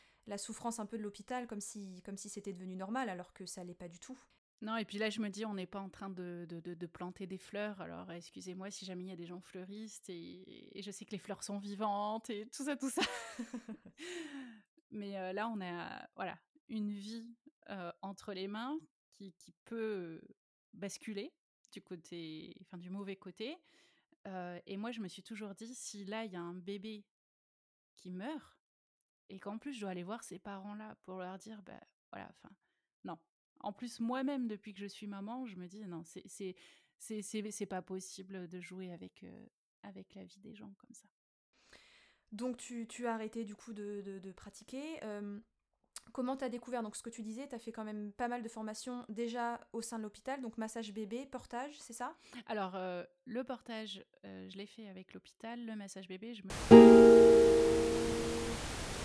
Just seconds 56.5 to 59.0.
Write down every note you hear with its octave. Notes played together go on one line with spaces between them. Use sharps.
A#3 E4 G4 G#4 A#4